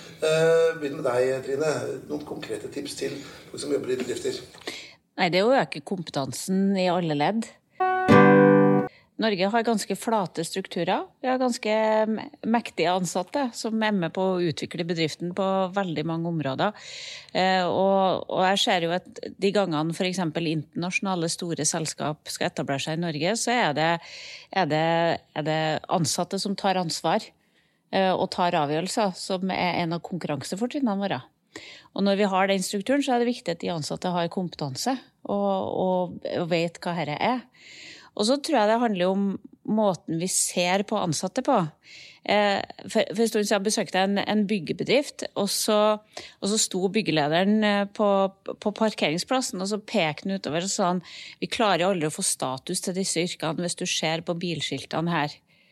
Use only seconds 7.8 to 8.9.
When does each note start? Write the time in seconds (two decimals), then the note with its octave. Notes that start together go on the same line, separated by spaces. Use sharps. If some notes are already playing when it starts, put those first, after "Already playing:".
Already playing: F#4
8.08 D3 G3 B3 D4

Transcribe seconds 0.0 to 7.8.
Uh, Begynn med deg, Trine. Noen konkrete tips til folk som jobber i bedrifter? Nei, Det er å øke kompetansen i alle ledd.